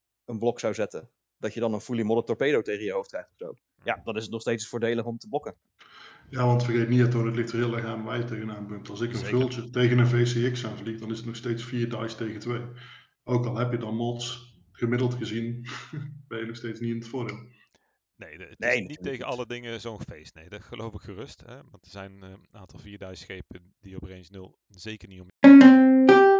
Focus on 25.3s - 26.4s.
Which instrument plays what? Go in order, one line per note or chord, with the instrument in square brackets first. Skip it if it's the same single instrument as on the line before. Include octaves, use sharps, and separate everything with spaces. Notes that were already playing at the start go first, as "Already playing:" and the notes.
[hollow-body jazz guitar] C#4
C4
G4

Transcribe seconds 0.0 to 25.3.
een blok zou zetten, dat je dan een fully modded torpedo tegen je hoofd krijgt of zo. Ja, dan is het nog steeds voordelig om te blokken. Ja, want vergeet niet, Toon, het ligt er heel erg aan waar je tegenaan bumpt. Als ik een Zeker. vultje tegen een VCX aanvlieg, dan is het nog steeds 4 dice tegen 2. Ook al heb je dan mods, gemiddeld gezien, ben je nog steeds niet in het voordeel. Nee, het Nee, is niet natuurlijk tegen niet. alle dingen zo'n feest. Nee, dat geloof ik gerust. Hè? Want er zijn eh, een aantal 4000 schepen die op range 0 zeker niet om